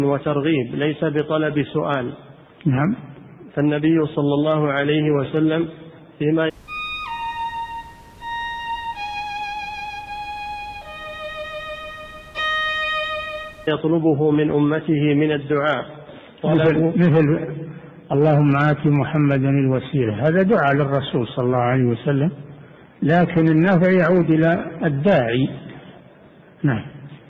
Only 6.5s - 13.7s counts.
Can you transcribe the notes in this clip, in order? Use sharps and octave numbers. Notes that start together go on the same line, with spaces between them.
D#6
A#5
A#5
G#5
G#5
D#5
D#5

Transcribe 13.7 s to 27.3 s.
يطلبه من أمته من الدعاء. مثل, مثل اللهم آت محمدا الوسيلة. هذا دعاء للرسول صلى الله عليه وسلم. لكن النفع يعود إلى الداعي. نعم.